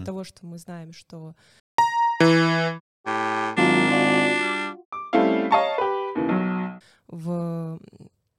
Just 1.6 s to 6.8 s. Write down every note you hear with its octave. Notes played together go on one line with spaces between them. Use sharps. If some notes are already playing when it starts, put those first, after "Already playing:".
A#5
E3
A2 G4
G#1 F#3 D4 F4 A#4
F4 F#4 D5
G3
D6
G3 A3 C4 C#4 E4 F5
C#5 D#5 F5 A5 A#5 C#6
G4 B4
D#2 C#3 E3
B1 F#3